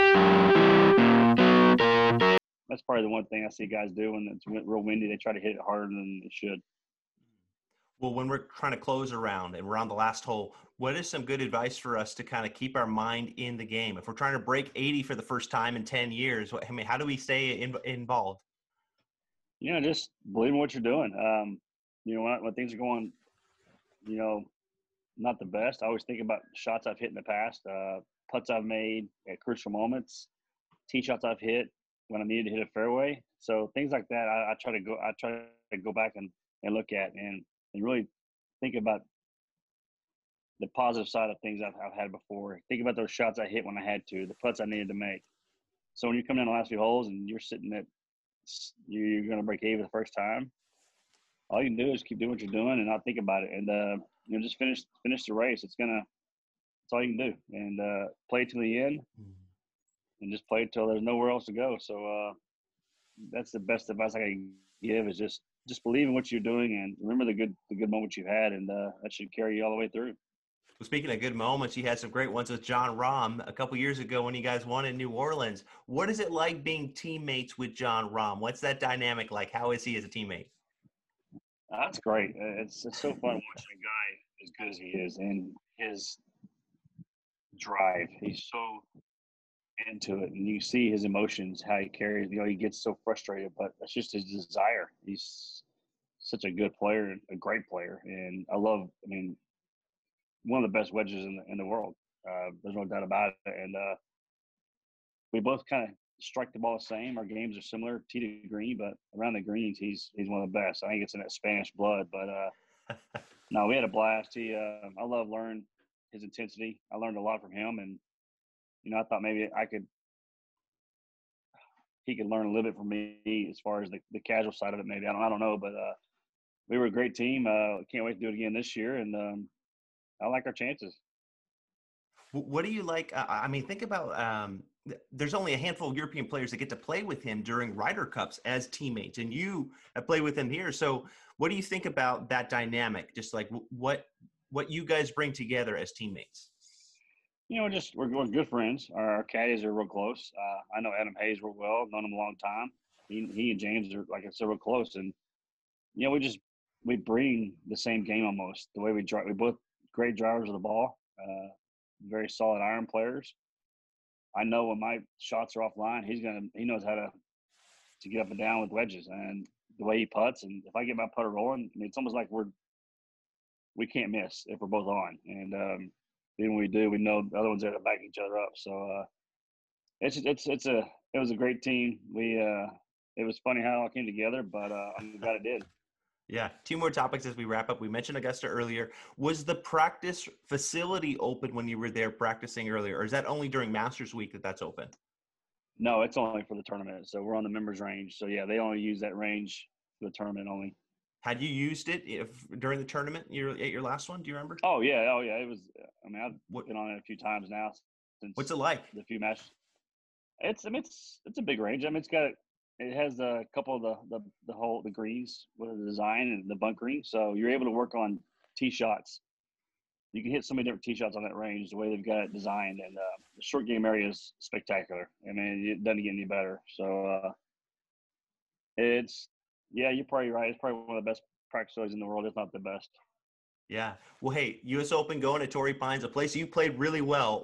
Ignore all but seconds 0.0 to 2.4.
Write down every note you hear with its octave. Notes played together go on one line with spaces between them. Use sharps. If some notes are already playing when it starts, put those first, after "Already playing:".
Already playing: G4
F#2
E3 G3
A#2
F#3 B3
A#2 A#4
F#3 A#4